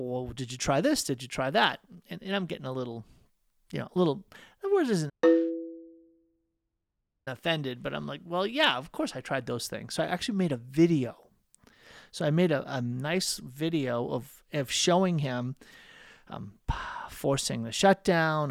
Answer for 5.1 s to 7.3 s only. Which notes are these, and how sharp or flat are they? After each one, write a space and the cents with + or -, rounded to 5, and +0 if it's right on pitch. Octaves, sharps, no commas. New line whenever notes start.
E4 +0 B4 +20